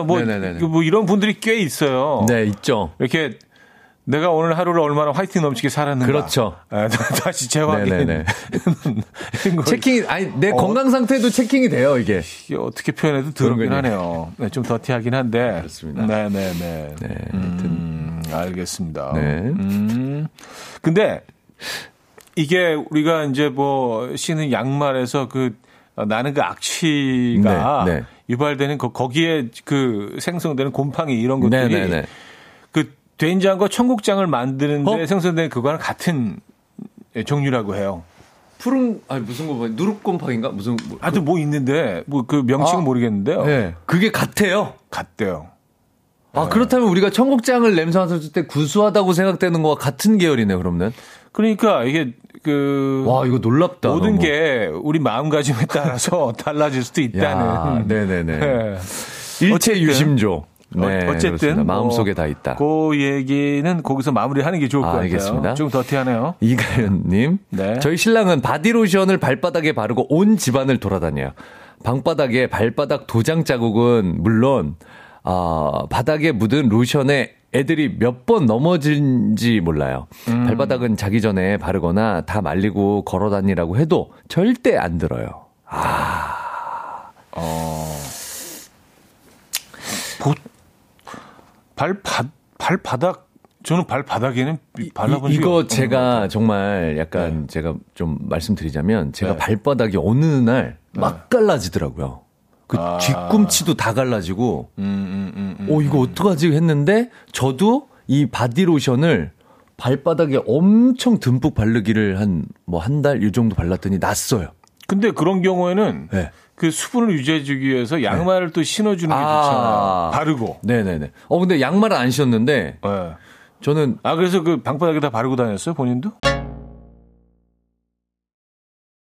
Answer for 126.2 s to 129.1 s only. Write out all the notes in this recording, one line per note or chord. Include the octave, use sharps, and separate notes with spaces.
A#1 C#3 C#5 F6 A6 B6